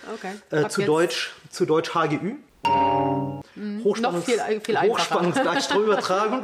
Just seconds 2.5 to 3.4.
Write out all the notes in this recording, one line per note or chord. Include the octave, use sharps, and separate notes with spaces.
G2 C#3 A#5